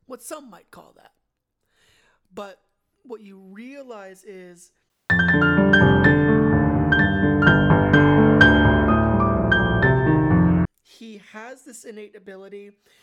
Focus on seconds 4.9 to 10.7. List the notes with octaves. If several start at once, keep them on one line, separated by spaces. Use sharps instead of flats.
F2 A6
G6
A6
D3
F6
G3
G6
F1
D3 A6
A3
D#2
D#2
G6
G2 A6
D3
F6
G1 G6
G1
D3 G6
A3
D2 G6
D2
A2 D#6
G3
D6
A#1
G6
A#1
C3 A6
D#3
F2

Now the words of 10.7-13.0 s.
he has this innate ability